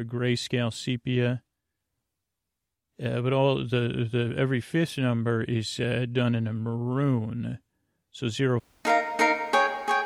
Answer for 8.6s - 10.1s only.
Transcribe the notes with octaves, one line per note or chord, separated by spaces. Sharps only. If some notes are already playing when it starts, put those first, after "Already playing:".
D#4 A#4 F5 A#5
D#4 A#4 F5 A#5
G#4 C#5 G5
G#4 C#5 G5